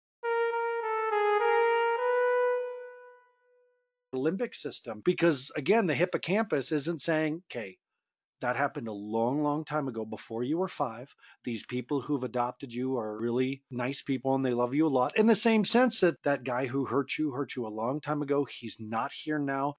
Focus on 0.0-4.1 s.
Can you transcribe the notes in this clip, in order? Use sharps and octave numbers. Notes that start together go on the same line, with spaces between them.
A#4
A#4
A4
G#4
A#4
B4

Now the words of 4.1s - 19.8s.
limbic system because again, the hippocampus isn't saying, "Okay." That happened a long, long time ago before you were five. These people who've adopted you are really nice people and they love you a lot. In the same sense that that guy who hurt you hurt you a long time ago. He's not here now.